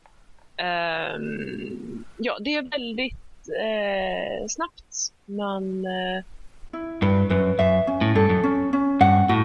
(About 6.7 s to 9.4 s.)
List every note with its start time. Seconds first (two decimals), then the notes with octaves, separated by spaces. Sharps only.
6.73 E4
7.02 G2 B4
7.30 F#2 B4
7.59 F#2 E5
7.87 C#4
8.01 A2
8.15 G2 A4
8.30 F#2
8.44 C#4
8.73 C#4
9.01 G2 F#5
9.29 A2 F#4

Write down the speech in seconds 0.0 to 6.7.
Ehm, ja, det är väldigt eh, snabbt. Man, eh,